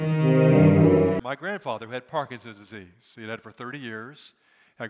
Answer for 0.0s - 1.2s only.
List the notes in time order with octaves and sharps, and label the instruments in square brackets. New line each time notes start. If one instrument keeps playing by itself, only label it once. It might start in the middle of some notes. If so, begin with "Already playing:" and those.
Already playing: [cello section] D#3
[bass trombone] C3
G2
[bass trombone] F#2 [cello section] E3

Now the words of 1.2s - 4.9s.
my grandfather who had Parkinson's disease. He had it for 30 years had